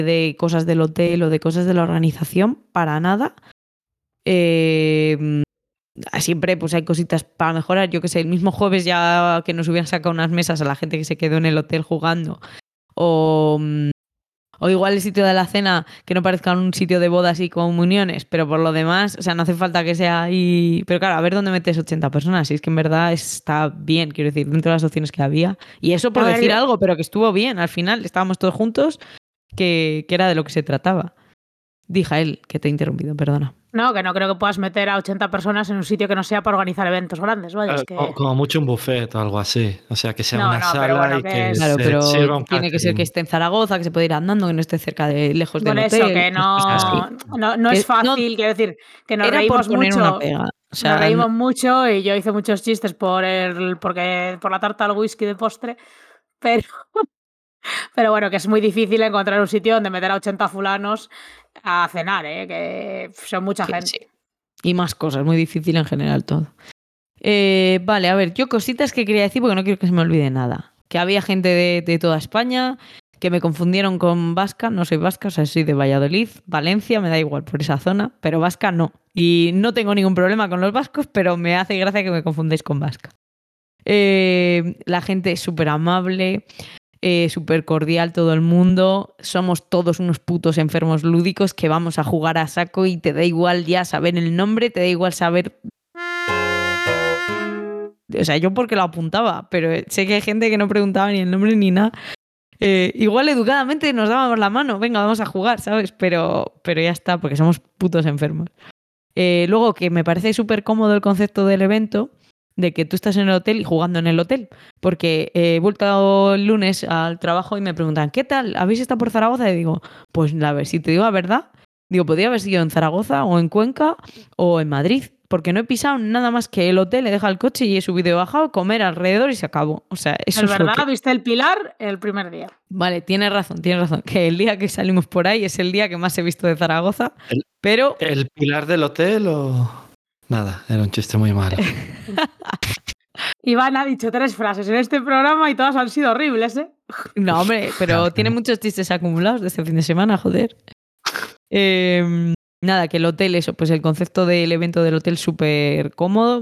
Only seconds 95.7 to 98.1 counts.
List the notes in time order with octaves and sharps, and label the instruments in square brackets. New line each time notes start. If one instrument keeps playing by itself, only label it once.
[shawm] F4
[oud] F#2 G#4 C5
E2 E3 D#5
G#3 E4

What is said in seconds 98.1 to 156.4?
O sea, yo porque lo apuntaba, pero sé que hay gente que no preguntaba ni el nombre ni nada. Eh, igual educadamente nos dábamos la mano, venga, vamos a jugar, ¿sabes? Pero, pero ya está, porque somos putos enfermos. Eh, luego, que me parece súper cómodo el concepto del evento, de que tú estás en el hotel y jugando en el hotel. Porque he vuelto el lunes al trabajo y me preguntan, ¿qué tal? ¿Habéis estado por Zaragoza? Y digo, pues a ver, si te digo la verdad, digo, podría haber sido en Zaragoza o en Cuenca o en Madrid. Porque no he pisado nada más que el hotel, he dejado el coche y he subido y bajado, comer alrededor y se acabó. O sea, eso Es verdad, que- viste el pilar el primer día. Vale, tienes razón, tienes razón. Que el día que salimos por ahí es el día que más he visto de Zaragoza. El- Pero ¿El pilar del hotel o...? Nada, era un chiste muy malo. Iván ha dicho tres frases en este programa y todas han sido horribles, ¿eh? No, hombre, pero tiene muchos chistes acumulados de este fin de semana, joder. Eh, nada, que el hotel, eso, pues el concepto del evento del hotel súper cómodo,